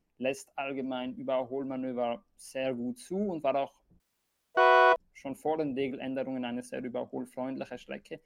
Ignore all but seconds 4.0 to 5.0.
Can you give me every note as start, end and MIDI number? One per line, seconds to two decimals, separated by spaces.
4.57 4.92 66
4.57 4.93 71
4.57 4.93 76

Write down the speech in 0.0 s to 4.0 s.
lässt allgemein Überholmanöver sehr gut zu und war auch